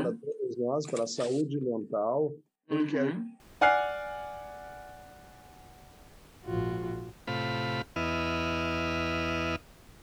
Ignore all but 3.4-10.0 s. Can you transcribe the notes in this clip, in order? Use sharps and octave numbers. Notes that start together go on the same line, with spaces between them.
D5 F#5 G#5 F6 F#6 C7
A#1 G#2 F4 F#4
A2 C3 F4 B5
E2 B3 E4 D#5 F6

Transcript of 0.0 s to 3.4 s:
para todos nós, para a saúde mental, porque uhum.